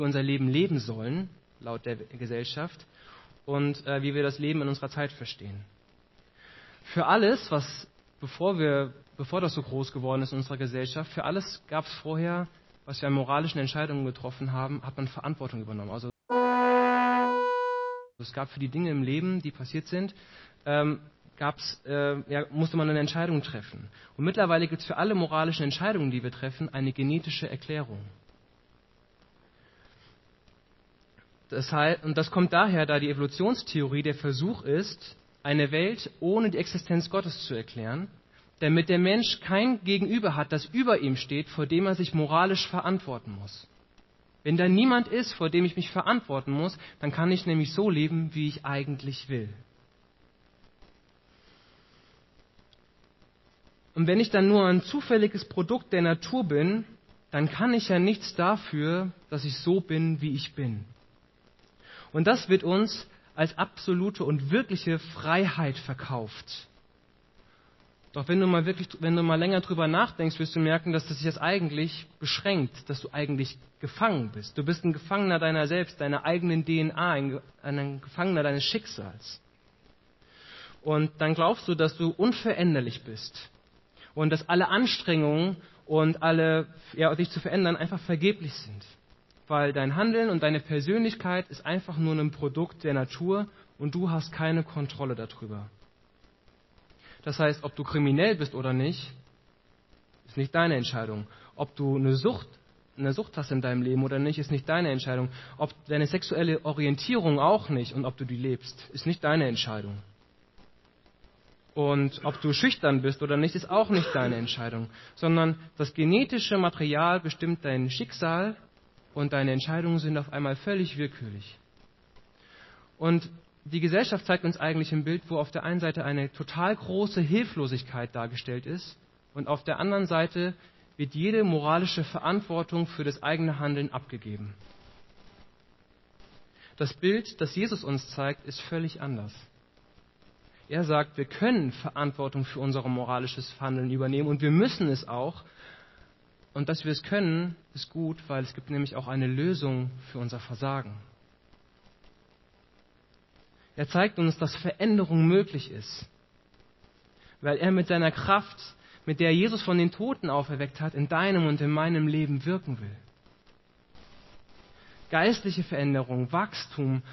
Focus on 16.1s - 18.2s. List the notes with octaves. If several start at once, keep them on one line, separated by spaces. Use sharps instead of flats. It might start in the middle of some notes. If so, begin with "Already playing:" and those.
B3 B4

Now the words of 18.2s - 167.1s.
es gab für die Dinge im Leben, die passiert sind, ähm, gab's, äh, ja, musste man eine Entscheidung treffen. Und mittlerweile gibt es für alle moralischen Entscheidungen, die wir treffen, eine genetische Erklärung. Das heißt, und das kommt daher, da die Evolutionstheorie der Versuch ist, eine Welt ohne die Existenz Gottes zu erklären, damit der Mensch kein Gegenüber hat, das über ihm steht, vor dem er sich moralisch verantworten muss. Wenn da niemand ist, vor dem ich mich verantworten muss, dann kann ich nämlich so leben, wie ich eigentlich will. Und wenn ich dann nur ein zufälliges Produkt der Natur bin, dann kann ich ja nichts dafür, dass ich so bin, wie ich bin. Und das wird uns als absolute und wirkliche Freiheit verkauft. Doch wenn du mal wirklich, wenn du mal länger drüber nachdenkst, wirst du merken, dass das sich das eigentlich beschränkt, dass du eigentlich gefangen bist. Du bist ein Gefangener deiner selbst, deiner eigenen DNA, ein Gefangener deines Schicksals. Und dann glaubst du, dass du unveränderlich bist und dass alle Anstrengungen und alle, ja, dich zu verändern einfach vergeblich sind. Weil dein Handeln und deine Persönlichkeit ist einfach nur ein Produkt der Natur und du hast keine Kontrolle darüber. Das heißt, ob du kriminell bist oder nicht, ist nicht deine Entscheidung. Ob du eine Sucht, eine Sucht hast in deinem Leben oder nicht, ist nicht deine Entscheidung. Ob deine sexuelle Orientierung auch nicht und ob du die lebst, ist nicht deine Entscheidung. Und ob du schüchtern bist oder nicht, ist auch nicht deine Entscheidung, sondern das genetische Material bestimmt dein Schicksal und deine Entscheidungen sind auf einmal völlig willkürlich. Und die Gesellschaft zeigt uns eigentlich ein Bild, wo auf der einen Seite eine total große Hilflosigkeit dargestellt ist und auf der anderen Seite wird jede moralische Verantwortung für das eigene Handeln abgegeben. Das Bild, das Jesus uns zeigt, ist völlig anders. Er sagt, wir können Verantwortung für unser moralisches Handeln übernehmen und wir müssen es auch. Und dass wir es können, ist gut, weil es gibt nämlich auch eine Lösung für unser Versagen. Er zeigt uns, dass Veränderung möglich ist, weil er mit seiner Kraft, mit der Jesus von den Toten auferweckt hat, in deinem und in meinem Leben wirken will. Geistliche Veränderung, Wachstum